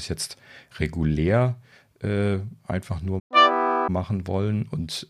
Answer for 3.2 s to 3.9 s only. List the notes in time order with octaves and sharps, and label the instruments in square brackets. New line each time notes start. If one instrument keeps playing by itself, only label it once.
[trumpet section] B3 E4 G4 D5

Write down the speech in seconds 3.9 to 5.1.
machen wollen. Und